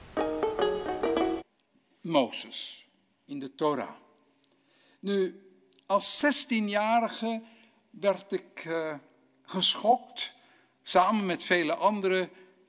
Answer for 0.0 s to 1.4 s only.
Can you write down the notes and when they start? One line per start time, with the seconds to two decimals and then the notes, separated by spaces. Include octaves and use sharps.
0.17 D#4 A#4 G#5
0.43 A4
0.59 F#3 G#4
0.86 D#4 F#4
1.03 E4 A#4
1.17 E4 F#4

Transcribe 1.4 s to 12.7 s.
Mozes in de Torah. Nu, als 16-jarige werd ik uh, geschokt, samen met vele anderen,